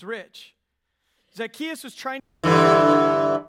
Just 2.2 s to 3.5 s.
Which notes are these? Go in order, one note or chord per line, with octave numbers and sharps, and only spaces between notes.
G2 D3 E3